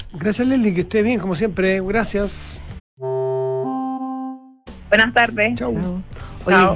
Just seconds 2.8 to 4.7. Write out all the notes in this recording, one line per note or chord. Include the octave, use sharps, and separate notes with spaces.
C3
C4
C4